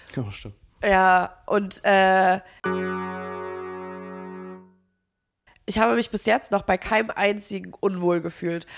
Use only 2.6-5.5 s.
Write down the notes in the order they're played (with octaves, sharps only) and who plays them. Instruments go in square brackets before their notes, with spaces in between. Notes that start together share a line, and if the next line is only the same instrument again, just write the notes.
[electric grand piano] F#2 F#3 F#4 G#4 D6 F#6